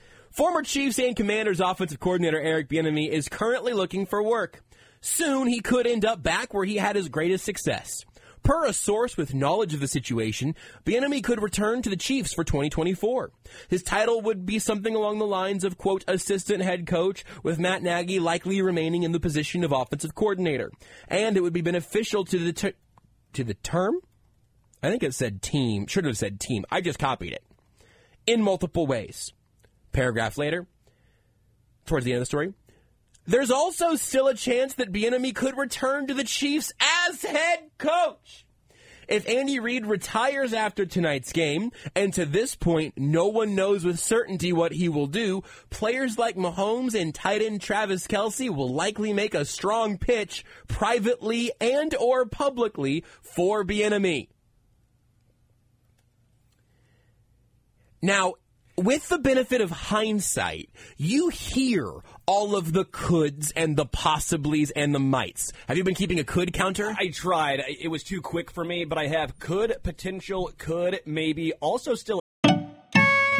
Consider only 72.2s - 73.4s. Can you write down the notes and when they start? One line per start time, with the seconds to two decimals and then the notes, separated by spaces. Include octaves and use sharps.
72.44 D4 F#5
72.96 C#5 A5